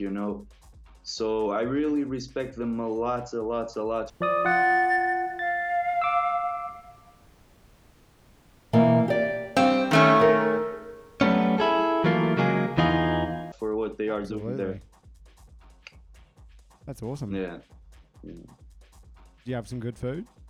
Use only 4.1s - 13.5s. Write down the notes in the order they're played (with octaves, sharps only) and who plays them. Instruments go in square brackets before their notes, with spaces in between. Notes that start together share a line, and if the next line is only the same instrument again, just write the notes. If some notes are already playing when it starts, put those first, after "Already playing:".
[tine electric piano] F3 D5 D#6
[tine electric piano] F4 F#5 [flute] A6
[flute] F5 [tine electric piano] A6
[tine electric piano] D6 E6
[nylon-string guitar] B2 E3 A#3
G4 D5
[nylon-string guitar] G3 F5 [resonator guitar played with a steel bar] C4
[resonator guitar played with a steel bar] D#3 A3 C#4
[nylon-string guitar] G#4 A#4
[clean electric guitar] F#3 G3 A3 B3 C#4
E4 G#4 A4
E3 F#3 A3 A#3 F4
C#3 F#3 G#3 A#3 G#4
E2 E3 D#4 F4 G#4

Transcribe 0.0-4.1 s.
you know. So I really respect them a lot, a lot, a lot